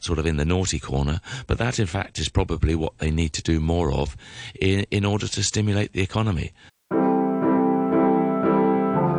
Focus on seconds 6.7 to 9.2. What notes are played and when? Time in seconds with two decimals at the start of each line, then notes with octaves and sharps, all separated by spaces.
6.91 E3 G3 C4 E4 A4
7.41 E3 G3 C4 E4 A4
7.91 E3 G3 C4 E4 A4
8.43 E3 G3 C4 E4 A4
8.93 D2 D3 F3